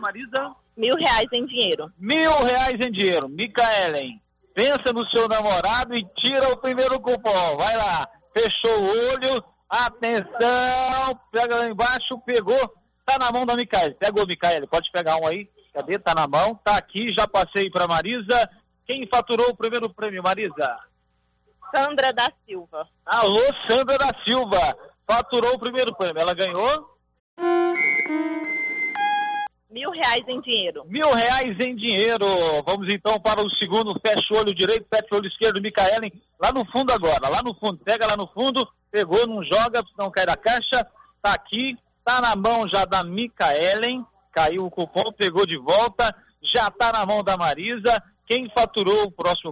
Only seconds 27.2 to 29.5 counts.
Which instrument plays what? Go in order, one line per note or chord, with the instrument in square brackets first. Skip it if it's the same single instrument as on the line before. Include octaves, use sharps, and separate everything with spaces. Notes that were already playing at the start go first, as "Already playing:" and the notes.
[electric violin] F4 F#5
C7 C#7
D#4 E4
C7
G#5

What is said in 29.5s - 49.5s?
Mil reais em dinheiro. Mil reais em dinheiro. Vamos então para o segundo. Fecha o olho direito, fecha o olho esquerdo, Micaelen. Lá no fundo agora, lá no fundo. Pega lá no fundo. Pegou, não joga, não cai da caixa. Tá aqui, tá na mão já da Micaelen. Caiu o cupom, pegou de volta. Já tá na mão da Marisa. Quem faturou o próximo